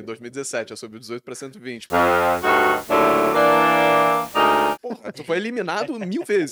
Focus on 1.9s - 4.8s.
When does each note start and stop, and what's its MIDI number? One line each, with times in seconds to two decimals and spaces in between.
1.92 2.34 41
2.43 2.73 38
2.43 2.73 43
2.43 2.73 54
2.43 2.73 63
2.43 2.73 66
2.90 3.29 39
2.90 3.29 45
2.90 3.29 50
2.90 3.29 54
2.90 3.29 57
2.90 3.29 62
3.33 4.20 52
3.33 4.20 58
3.33 4.20 62
4.34 4.70 38
4.34 4.70 56
4.34 4.70 63
4.34 4.70 70
4.34 4.70 74